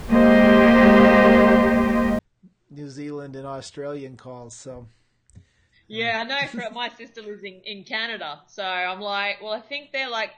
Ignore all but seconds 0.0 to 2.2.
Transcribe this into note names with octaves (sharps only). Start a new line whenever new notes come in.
G#3 A#3 G4 C5 D#5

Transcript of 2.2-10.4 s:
New Zealand and Australian calls, so. Yeah, I know. For, my sister lives in, in Canada, so I'm like, well, I think they're like